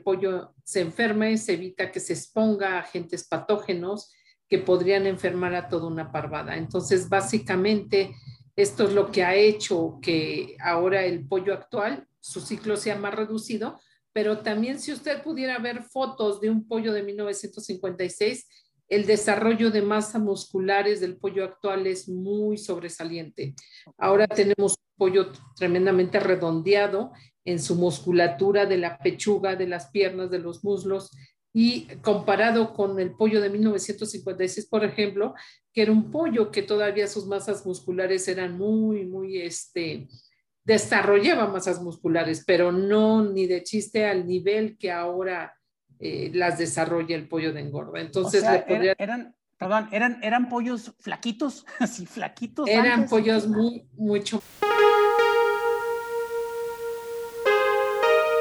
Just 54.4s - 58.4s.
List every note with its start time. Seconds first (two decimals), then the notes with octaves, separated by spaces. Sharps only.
54.62 G#4
54.71 A#4
54.78 G#4
54.91 G#4
55.19 A#4
57.46 G#4 C5
58.03 A#4 D#5